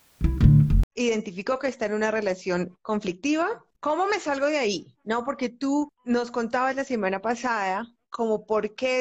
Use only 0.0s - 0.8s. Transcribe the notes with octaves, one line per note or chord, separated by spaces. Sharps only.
C2 E4
A2 D3
F1